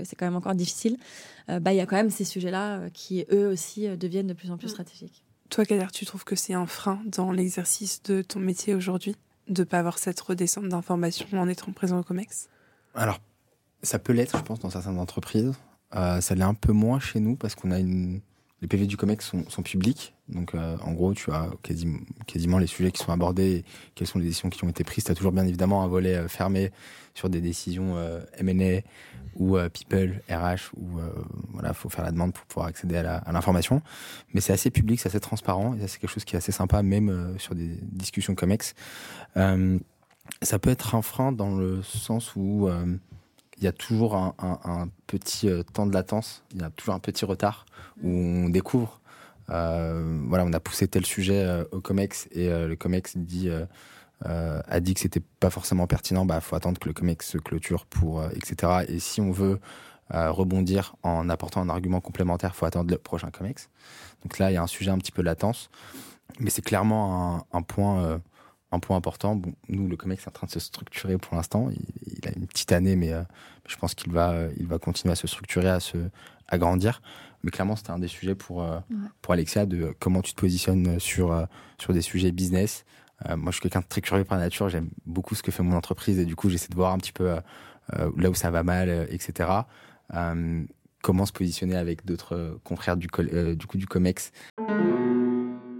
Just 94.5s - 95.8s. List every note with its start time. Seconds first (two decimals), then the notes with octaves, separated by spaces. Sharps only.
94.58 A3
94.68 G#3
94.79 F3
94.89 B2